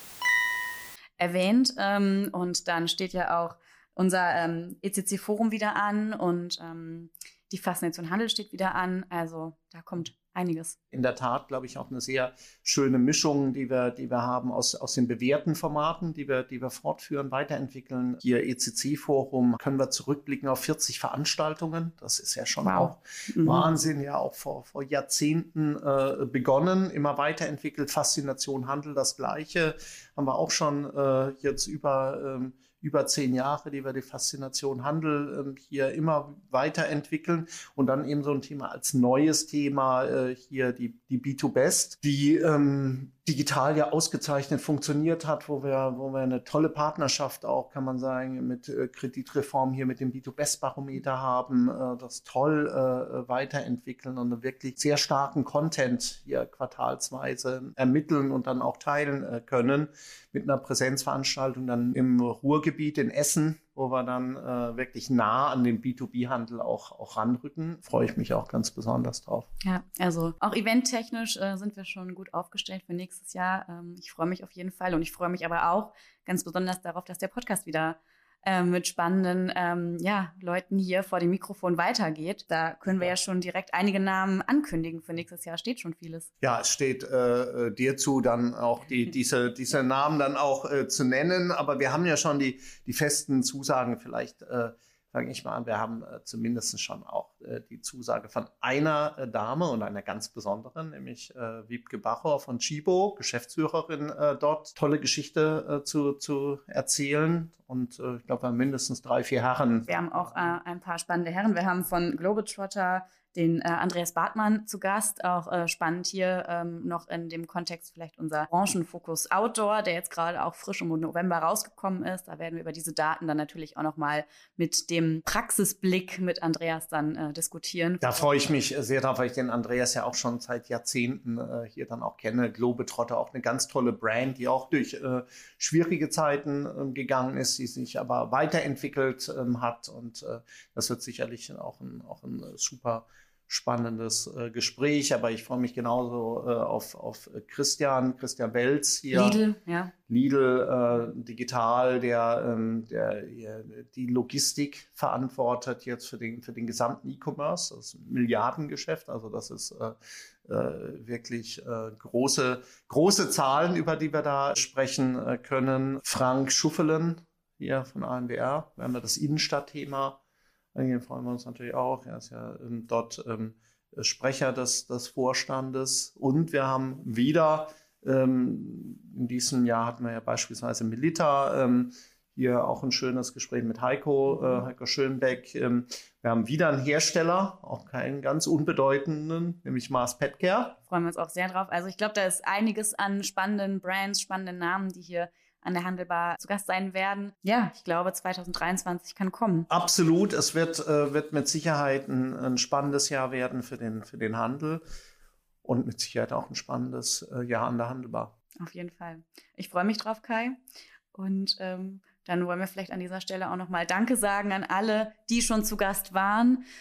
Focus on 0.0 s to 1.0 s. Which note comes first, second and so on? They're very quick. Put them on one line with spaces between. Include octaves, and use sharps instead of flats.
B5 B6 A#6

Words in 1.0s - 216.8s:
erwähnt. Ähm, und dann steht ja auch unser ähm, ECC-Forum wieder an und ähm, die Faszination Handel steht wieder an. Also da kommt einiges. In der Tat, glaube ich, auch eine sehr schöne Mischung, die wir, die wir haben aus, aus den bewährten Formaten, die wir, die wir fortführen, weiterentwickeln. Hier ECC-Forum können wir zurückblicken auf 40 Veranstaltungen. Das ist ja schon wow. auch mhm. Wahnsinn, ja auch vor, vor Jahrzehnten äh, begonnen, immer weiterentwickelt. Faszination Handel, das Gleiche. Haben wir auch schon äh, jetzt über ähm, über zehn Jahre, die wir die Faszination Handel ähm, hier immer weiterentwickeln und dann eben so ein Thema als neues Thema äh, hier die, die B2Best, die ähm, digital ja ausgezeichnet funktioniert hat, wo wir, wo wir eine tolle Partnerschaft auch, kann man sagen, mit äh, Kreditreform hier mit dem B2Best-Barometer haben, äh, das toll äh, weiterentwickeln und einen wirklich sehr starken Content hier quartalsweise ermitteln und dann auch teilen äh, können mit einer Präsenzveranstaltung dann im Ruhrgebiet in Essen wo wir dann äh, wirklich nah an den B2B-Handel auch, auch ranrücken. Freue ich mich auch ganz besonders drauf. Ja, also auch eventtechnisch äh, sind wir schon gut aufgestellt für nächstes Jahr. Ähm, ich freue mich auf jeden Fall und ich freue mich aber auch ganz besonders darauf, dass der Podcast wieder äh, mit spannenden ähm, ja, Leuten hier vor dem Mikrofon weitergeht. Da können wir ja. ja schon direkt einige Namen ankündigen. Für nächstes Jahr steht schon vieles. Ja, es steht äh, äh dir zu, dann auch die, diese, diese Namen dann auch äh, zu nennen. Aber wir haben ja schon die, die festen Zusagen vielleicht. Äh, sage ich mal, wir haben äh, zumindest schon auch äh, die Zusage von einer äh, Dame und einer ganz besonderen, nämlich äh, Wiebke Bachor von Chibo, Geschäftsführerin äh, dort, tolle Geschichte äh, zu, zu erzählen. Und äh, ich glaube, wir haben mindestens drei, vier Herren. Wir haben auch äh, ein paar spannende Herren. Wir haben von Globetrotter den äh, Andreas Bartmann zu Gast. Auch äh, spannend hier ähm, noch in dem Kontext vielleicht unser Branchenfokus Outdoor, der jetzt gerade auch frisch im November rausgekommen ist. Da werden wir über diese Daten dann natürlich auch noch mal mit dem Praxisblick mit Andreas dann äh, diskutieren. Da freue ich mich sehr drauf, weil ich den Andreas ja auch schon seit Jahrzehnten äh, hier dann auch kenne. Globetrotter, auch eine ganz tolle Brand, die auch durch äh, schwierige Zeiten äh, gegangen ist, die sich aber weiterentwickelt äh, hat. Und äh, das wird sicherlich auch ein, auch ein äh, super spannendes äh, Gespräch, aber ich freue mich genauso äh, auf, auf Christian, Christian Welz hier. Lidl, ja. Lidl äh, Digital, der, ähm, der, die Logistik verantwortet jetzt für den, für den gesamten E-Commerce, das Milliardengeschäft, also das ist äh, äh, wirklich äh, große, große Zahlen, über die wir da sprechen äh, können. Frank Schuffelen hier von ANBR, wir haben da das Innenstadtthema Eingehen freuen wir uns natürlich auch. Er ist ja ähm, dort ähm, Sprecher des, des Vorstandes. Und wir haben wieder, ähm, in diesem Jahr hatten wir ja beispielsweise Milita, ähm, hier auch ein schönes Gespräch mit Heiko, äh, Heiko Schönbeck. Ähm, wir haben wieder einen Hersteller, auch keinen ganz unbedeutenden, nämlich Mars Petcare. Freuen wir uns auch sehr drauf. Also ich glaube, da ist einiges an spannenden Brands, spannenden Namen, die hier an der Handelbar zu Gast sein werden. Ja, ich glaube, 2023 kann kommen. Absolut. Es wird, äh, wird mit Sicherheit ein, ein spannendes Jahr werden für den, für den Handel und mit Sicherheit auch ein spannendes äh, Jahr an der Handelbar. Auf jeden Fall. Ich freue mich drauf, Kai. Und ähm, dann wollen wir vielleicht an dieser Stelle auch nochmal Danke sagen an alle, die schon zu Gast waren,